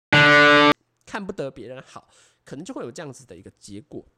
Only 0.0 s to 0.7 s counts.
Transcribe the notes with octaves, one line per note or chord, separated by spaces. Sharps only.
D3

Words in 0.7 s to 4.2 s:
看不得别人好，可能就会有这样子的一个结果。